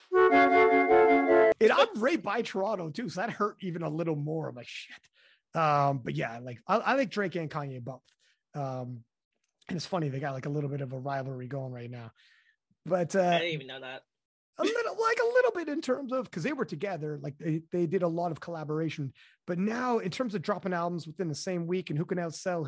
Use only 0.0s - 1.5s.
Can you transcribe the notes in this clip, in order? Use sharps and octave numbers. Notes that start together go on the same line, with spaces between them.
F#4 A4
C#4 F5
F#4 A4 F5
C#4 F5
F4 A4 C#5 F#5
C#4 F5
F4 A4 C#5 E5